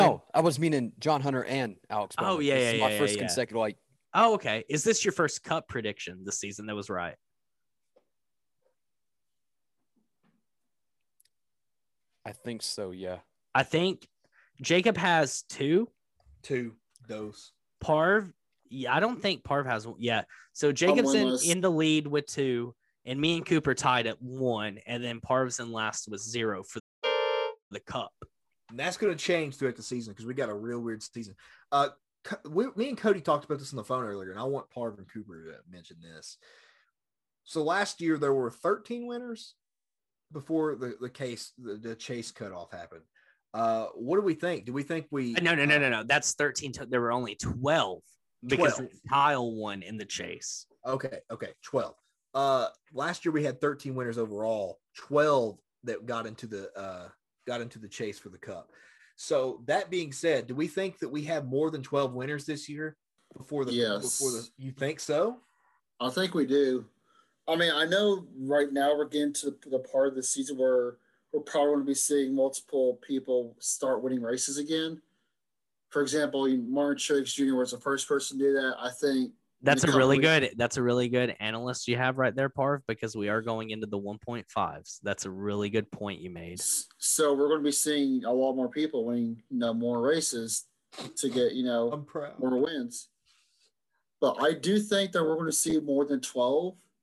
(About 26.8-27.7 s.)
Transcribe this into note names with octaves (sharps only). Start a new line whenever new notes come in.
A4 A#4 C5 D5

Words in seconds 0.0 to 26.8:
No, I was meaning John Hunter and Alex. Oh, Bowman. yeah, yeah, my yeah, first yeah. consecutive. Like, Oh, okay. Is this your first cup prediction this season that was right? I think so. Yeah. I think Jacob has two. Two those. Parv, yeah, I don't think Parv has one. Yeah. So Jacob's in, in the lead with two, and me and Cooper tied at one, and then Parv's in last with zero for